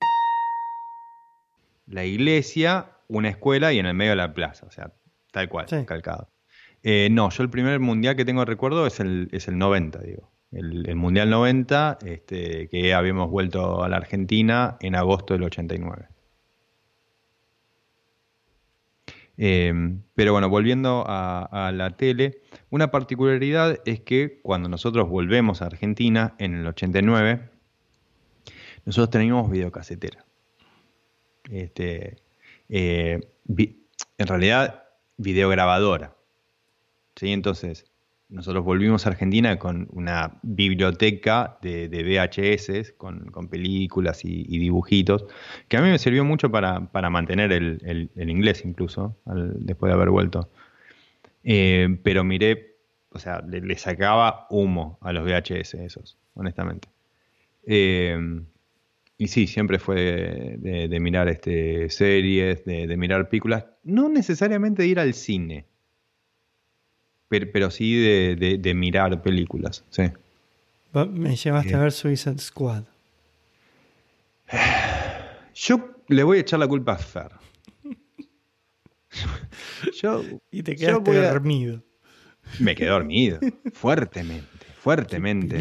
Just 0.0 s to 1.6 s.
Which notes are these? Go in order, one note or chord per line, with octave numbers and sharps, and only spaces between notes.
A#5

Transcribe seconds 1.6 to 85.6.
la iglesia, una escuela y en el medio la plaza. O sea, tal cual, Sí. calcado. Eh, no, yo el primer mundial que tengo recuerdo es el, es el 90, digo. El, el mundial 90, este, que habíamos vuelto a la Argentina en agosto del 89. Eh, pero bueno, volviendo a, a la tele, una particularidad es que cuando nosotros volvemos a Argentina en el 89, nosotros teníamos videocasetera. Este, eh, en realidad, videograbadora. ¿sí? Entonces, nosotros volvimos a Argentina con una biblioteca de, VHS, con, con películas y, dibujitos, que a mí me sirvió mucho para, para mantener el, el- inglés incluso, después de haber vuelto. Eh, pero miré, o sea, le, le sacaba humo a los VHS esos, honestamente. Eh, y sí, siempre fue de, de- de mirar este, series, de, de mirar películas, no necesariamente de ir al cine, pero, pero sí de, mirar películas, sí. Me llevaste a ver Suicide Squad. Yo le voy a echar la culpa a Fer. Yo, Y te quedaste a- dormido. Me quedé dormido, fuertemente, fuertemente.